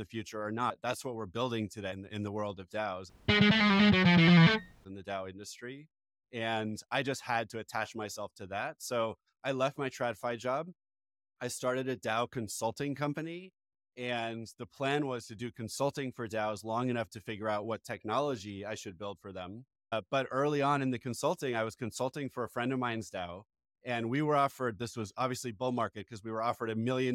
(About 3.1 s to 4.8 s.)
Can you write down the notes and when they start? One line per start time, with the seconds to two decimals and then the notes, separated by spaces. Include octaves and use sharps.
3.29 G#3
3.41 G#3
3.51 A3
3.61 G#3
3.70 G3
3.79 G#3
3.93 F#3
4.05 F3
4.17 E3
4.27 F3
4.37 E3
4.46 A3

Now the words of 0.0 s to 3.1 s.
future or not, that's what we're building today in, in the world of DAOs